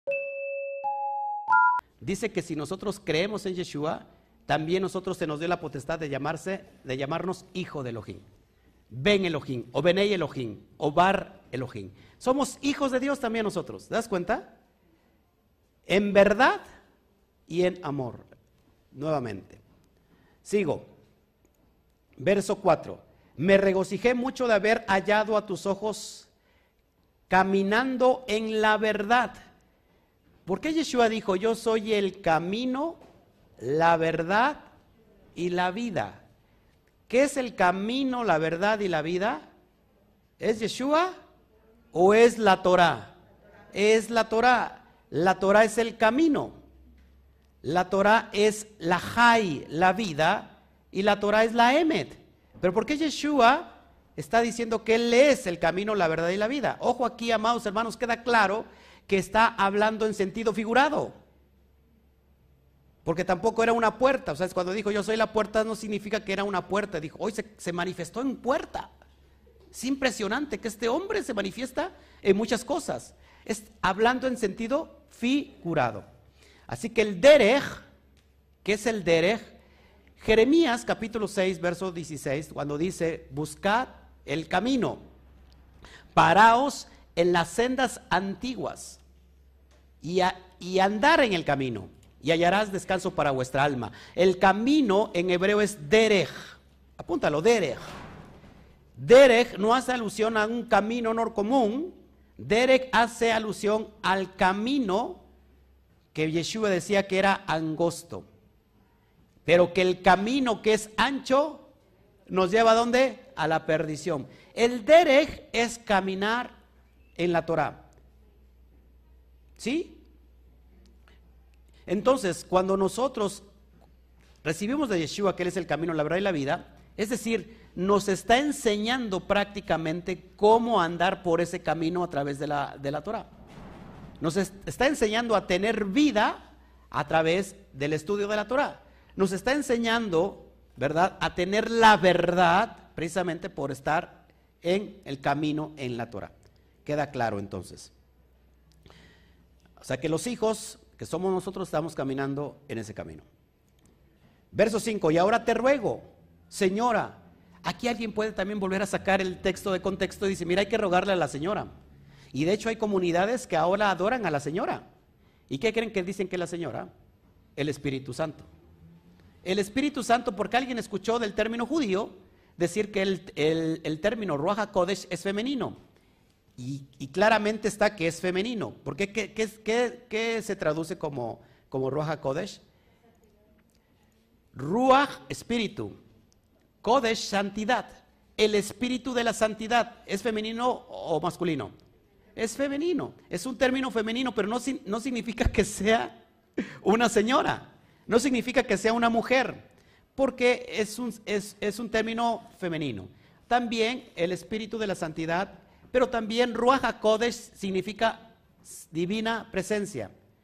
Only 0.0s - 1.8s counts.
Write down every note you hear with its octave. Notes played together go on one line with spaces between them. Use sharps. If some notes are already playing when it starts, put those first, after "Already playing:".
C#5 E7
G#5
A5 B5 F6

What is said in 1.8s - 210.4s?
dice que si nosotros creemos en Yeshua, también nosotros se nos dio la potestad de llamarse, de llamarnos hijo de Elohim. Ben Elohim, o Benei Elohim, o Bar Elohim. Somos hijos de Dios también nosotros. ¿Te das cuenta? En verdad y en amor. Nuevamente. Sigo. Verso 4. Me regocijé mucho de haber hallado a tus ojos caminando en la verdad. ¿Por qué Yeshua dijo, yo soy el camino, la verdad y la vida? ¿Qué es el camino, la verdad y la vida? ¿Es Yeshua o es la Torah? Es la Torah. La Torah es el camino. La Torah es la Jai, la vida, y la Torah es la Emet. Pero ¿por qué Yeshua está diciendo que Él es el camino, la verdad y la vida? Ojo aquí, amados hermanos, queda claro que está hablando en sentido figurado. Porque tampoco era una puerta. O sea, cuando dijo yo soy la puerta, no significa que era una puerta. Dijo, hoy se, manifestó en puerta. Es impresionante que este hombre se manifiesta en muchas cosas. Es hablando en sentido figurado. Así que el derech, ¿qué es el derech? Jeremías capítulo 6, verso 16, cuando dice, buscad el camino, paraos en las sendas antiguas y, y andar en el camino y hallarás descanso para vuestra alma. El camino en hebreo es derech. Apúntalo, derech. Derech no hace alusión a un camino no común. Derech hace alusión al camino que Yeshua decía que era angosto, pero que el camino que es ancho nos lleva a dónde? A la perdición. El derech es caminar en la Torah. ¿Sí? Entonces, cuando nosotros recibimos de Yeshua que Él es el camino, la verdad y la vida, es decir, nos está enseñando prácticamente cómo andar por ese camino a través de la, de la Torah. Nos está enseñando a tener vida a través del estudio de la Torah. Nos está enseñando, ¿verdad?, a tener la verdad precisamente por estar en el camino en la Torah. Queda claro entonces. O sea que los hijos que somos nosotros estamos caminando en ese camino. Verso 5, y ahora te ruego, señora, aquí alguien puede también volver a sacar el texto de contexto y dice, mira, hay que rogarle a la señora. Y de hecho hay comunidades que ahora adoran a la señora. ¿Y qué creen que dicen que la señora? El Espíritu Santo. El Espíritu Santo, porque alguien escuchó del término judío decir que el, término Ruach Kodesh es femenino. Y, claramente está que es femenino. ¿Por qué? ¿Qué, se traduce como, como Ruach Kodesh? Ruach, espíritu. Kodesh, santidad. El espíritu de la santidad, ¿es femenino o masculino? es femenino. Es un término femenino, pero no, no significa que sea una señora. No significa que sea una mujer, porque es un, es, un término femenino. También el espíritu de la santidad, pero también Ruach HaKodesh significa divina presencia.